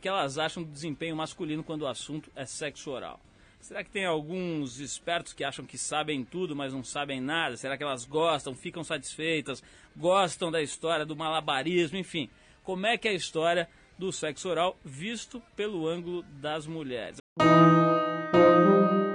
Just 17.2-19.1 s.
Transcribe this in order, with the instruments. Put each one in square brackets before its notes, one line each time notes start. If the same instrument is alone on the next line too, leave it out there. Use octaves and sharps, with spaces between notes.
[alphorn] E3 [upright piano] D#4
[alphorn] F3 [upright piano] D#4
[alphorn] G3